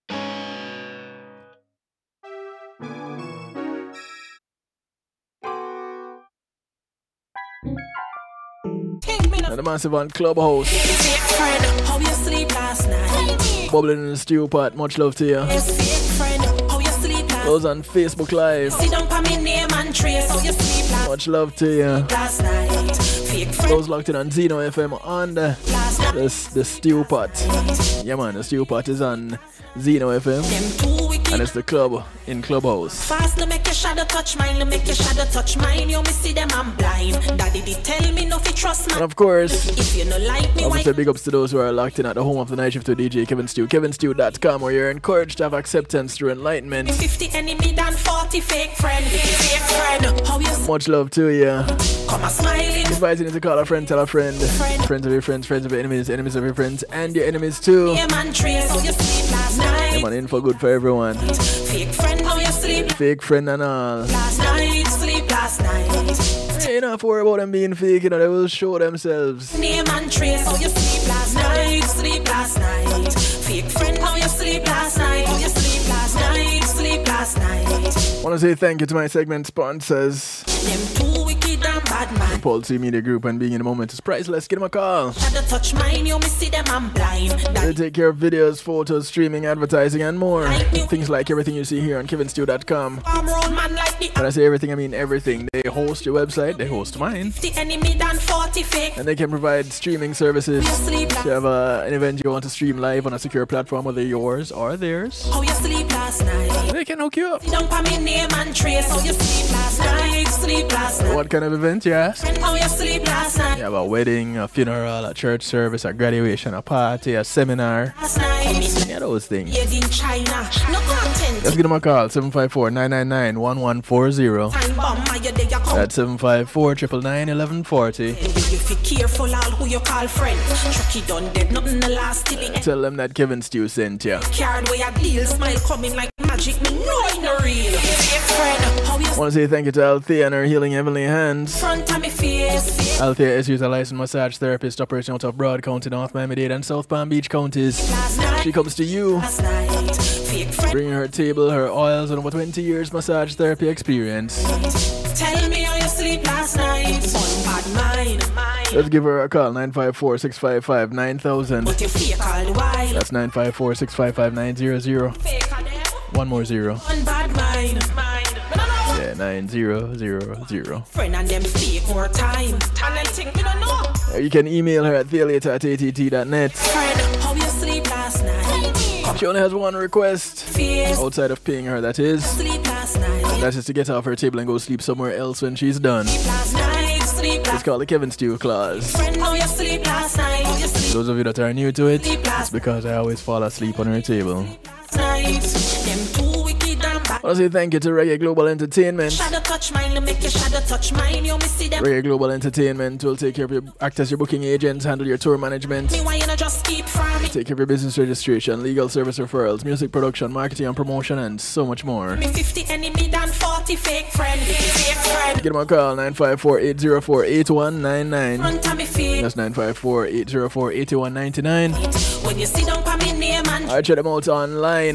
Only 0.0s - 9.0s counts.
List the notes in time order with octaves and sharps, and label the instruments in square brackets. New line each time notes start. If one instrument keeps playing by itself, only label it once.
[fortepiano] G#2 C#4 [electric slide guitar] B4 D#5 G#5
[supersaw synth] G4 E5
A#2 D3 B3 G#5 D6
A#2 E3 C#6 E7
C#4 D#4 F#4 A#4 C#5
E6 G#6 A#6 D7 D#7
[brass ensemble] B3 F#4 [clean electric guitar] A4 G#5 C6 [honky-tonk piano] G5 D6
[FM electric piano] G5 B5 G#6 B6
C#2 B2 D#3 C4 C#4
F5 G#6 C#7
F#5 G5 A5 B5 C6 F6
F5 D6
E3 F#3 G3 A4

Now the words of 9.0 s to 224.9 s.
And the massive on Clubhouse. Bubbling in the stew pot. Much love to you. Those on Facebook Live. Much love to you. Those locked in on Zeno FM on the, the, the stew pot. Yeah, man, the stew pot is on Zeno FM. Them too wicked. And it's the club in Clubhouse. Fast make your shadow touch mine, make your shadow touch mine. You me see them, I'm blind. Daddy did tell me to trust And of course, If you no like me, I why want to say big ups to those who are locked in at the home of the night shift to DJ Kevin Stew, kevinstew.com, where you're encouraged to have acceptance through enlightenment. 50 enemy than 40 fake friend. Fake friend, how you Much love to you. come a smiling Inviting you to call a friend, tell a friend. Friends of your friends, friends of your enemies, enemies of your friends, and your enemies too. trace. How you sleep last night? Come on, info good for everyone. Fake friend, how you sleep Fake friend and all. last night? Sleep last night. Hey, you don't have to worry about them being fake, you know, they will show themselves. Name and trace. How you sleep last night? Sleep last night. Fake friend, how you sleep last night? How you sleep last night? Sleep last night. want to say thank you to my segment sponsors, Them too wicked and bad C Media Group, and being in the moment is priceless. Give them a call. Touch mine, you see them, I'm blind. They take care of videos, photos, streaming, advertising, and more. Things like everything you see here on kevinstew.com. arm round like When I say everything, I mean everything. They host your website, they host mine, the enemy than 40 and they can provide streaming services. If you have uh, an event you want to stream live on a secure platform, whether yours or theirs, How you sleep last night? they can hook you up. Don't call me name and trace. How you sleep last night? Sleep last night. What kind of event you how you sleep last night? You have a wedding, a funeral, a church service, a graduation, a party, a seminar, night. yeah, those things. Made in China. No content. Let's give them a call 754 999 1140. Time bomb. My day you come. That's 754 999 1140. You, you feel careful all who you call friend. Chucky done dead. Nothing to last till the end. Tell them that Kevin Stew sent you. Card where a deal. Smile coming like magic. Me know it no real. Fake friend. How you I want to say thank you to Althea and her healing heavenly hands. front of me face. Althea is a licensed massage therapist operating out of Broward County, North Miami-Dade, and South Palm Beach counties. She comes to you, Last night. Fake friend. bringing her table, her oils, and over 20 years massage therapy experience. Tell me how you sleep last night. One bad mind. Let's give her a call 954 655 9000. But you fake all the while. That's 954 655 900. Fake all them. One more zero. One bad mind. Mind. Me no know. Yeah, 9000. Friend and them fake more time. And think we don't know. Uh, You can email her at theolater at att.net. Friend, how you sleep last night? She only has one request. Outside of paying her, that is. Sleep last night. That is to get off her table and go sleep somewhere else when she's done. Sleep last night. Sleep It's called the Kevin Stew clause. Friend, how you sleep last night? How you sleep Those of you that are new to it, it's because I always fall asleep on her table. Want to say thank you to Reggae Global Entertainment. Shadow touch mine, to make your shadow touch mine. You see them. Reggae Global Entertainment will take care of your act as your booking agents, handle your tour management, Me why you not just keep from me? take care of your business registration, legal service referrals, music production, marketing and promotion, and so much more. Me 50 enemy than 40 fake friend. Fake friend. Give them a call 954 804 8199. Front of. That's 954 804 8199. When you sit down for me name and I check them out online.